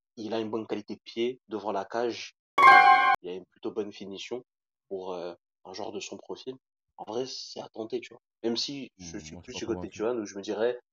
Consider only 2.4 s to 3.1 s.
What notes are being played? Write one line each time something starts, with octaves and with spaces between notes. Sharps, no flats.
F#5 G5 C6 C#6